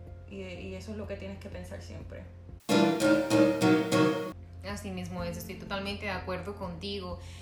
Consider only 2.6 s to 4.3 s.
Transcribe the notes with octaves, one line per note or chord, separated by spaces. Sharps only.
E3 G3 A#3 D4 F4
D#2 D#3 G3
D#2 D#3 G3
C3 D#3 F#3 A#3
C3 D#3 F#3 A#3